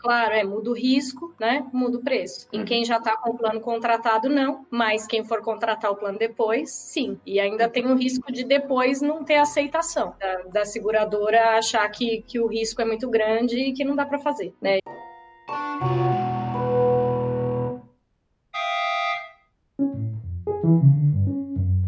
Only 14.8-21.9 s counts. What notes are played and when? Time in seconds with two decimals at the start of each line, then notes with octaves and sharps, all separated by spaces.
14.86 F5 A#5
15.49 D4 A5 C#6
15.81 C3 F#3 F4
16.08 B2 G#3
16.54 B4
18.54 E5 F5 G5 D#6
19.79 C#4
19.94 A2
20.24 F2
20.47 G#4
20.64 E3
20.81 C#3
20.93 D3
21.13 G2
21.27 C#4
21.56 F#2